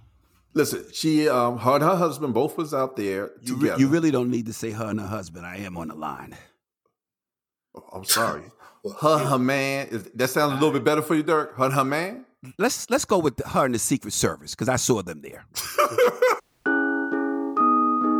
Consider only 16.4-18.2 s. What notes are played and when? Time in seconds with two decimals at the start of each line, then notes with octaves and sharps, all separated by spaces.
16.66 C#4 E4 G#4 F#6
17.12 C#4 E4 G#4
17.57 B3 D#4 G#4 D#6
18.01 B3 D#4 G#4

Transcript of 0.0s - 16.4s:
listen. She, um, her and her husband both was out there You, re- together. you really don't need to say her and her husband. I am on the line. Oh, I'm sorry. her, her man. Is, that sounds a little bit better for you, Dirk. Her, and her man. Let's let's go with her and the Secret Service because I saw them there.